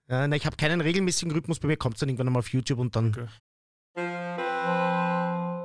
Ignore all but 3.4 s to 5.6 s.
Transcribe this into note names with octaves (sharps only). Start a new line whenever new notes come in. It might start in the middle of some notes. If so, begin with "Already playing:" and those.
F3
C4 B4
F3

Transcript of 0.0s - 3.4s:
Ja, na, ich habe keinen regelmäßigen Rhythmus, bei mir kommt es dann irgendwann einmal auf YouTube und dann, Okay.